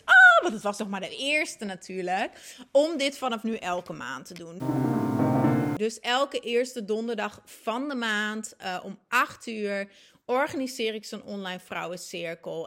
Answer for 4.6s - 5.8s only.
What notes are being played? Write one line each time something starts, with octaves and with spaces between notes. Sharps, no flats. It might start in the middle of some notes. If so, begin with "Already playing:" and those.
Already playing: C3 D#3
D3
C3
A#2 D3
A2 C3
C3 D#3
C3
A#2 D3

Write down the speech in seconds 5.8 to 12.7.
Dus elke eerste donderdag van de maand uh, om 8 uur organiseer ik zo'n online vrouwencirkel.